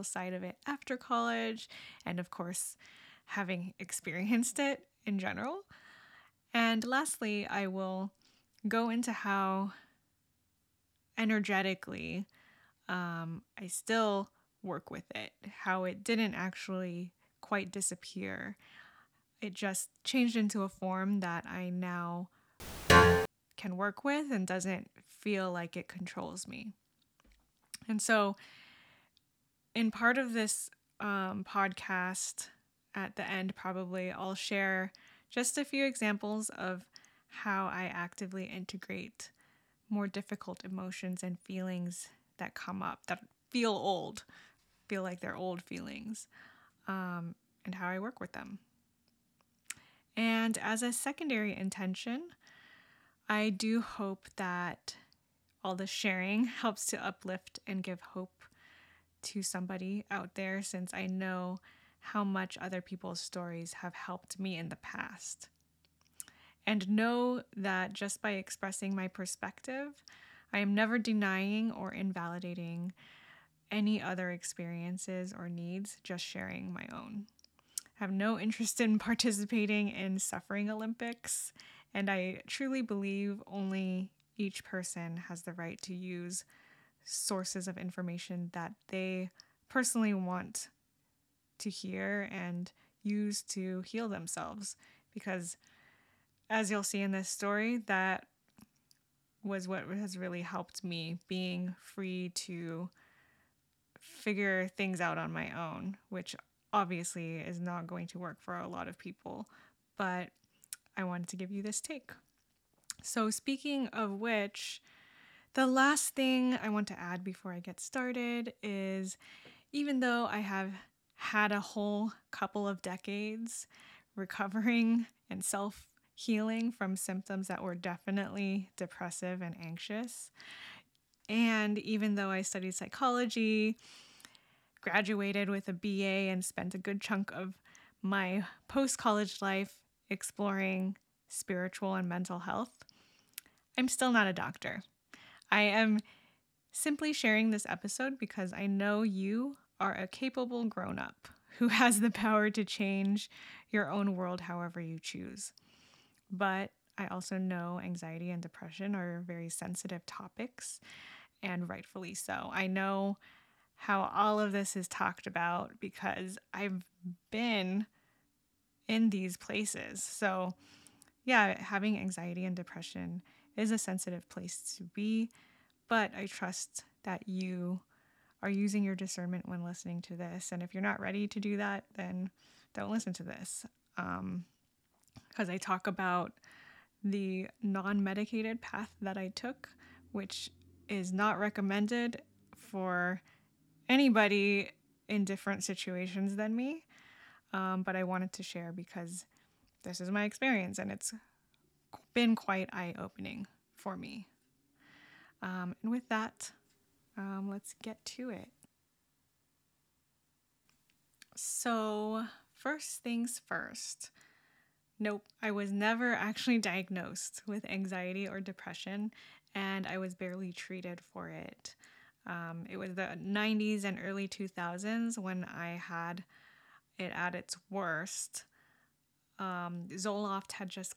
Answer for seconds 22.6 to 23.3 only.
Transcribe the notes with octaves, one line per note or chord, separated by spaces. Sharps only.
F2